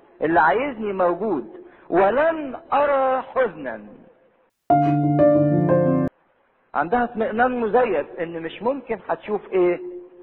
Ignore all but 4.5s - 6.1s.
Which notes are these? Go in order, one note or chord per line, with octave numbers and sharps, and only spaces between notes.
D3 F5
D3
D3
D3 D5
D3
F3
F3 C5
C4